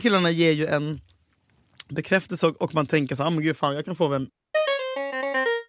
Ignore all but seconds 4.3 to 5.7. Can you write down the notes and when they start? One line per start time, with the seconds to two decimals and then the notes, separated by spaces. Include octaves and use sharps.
4.54 D#5
4.67 C#5
4.79 C5
4.96 C#4
5.13 C4
5.22 C#4
5.34 C4
5.45 A#4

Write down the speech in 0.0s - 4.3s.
killarna ger ju en bekräftelse och, och man tänker så här, ah, men gud fan jag kan få vem,